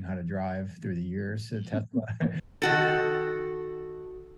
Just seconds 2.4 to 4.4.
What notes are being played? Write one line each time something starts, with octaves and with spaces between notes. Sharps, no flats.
D#3 F#4 A4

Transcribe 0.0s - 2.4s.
how to drive through the years, a Tesla,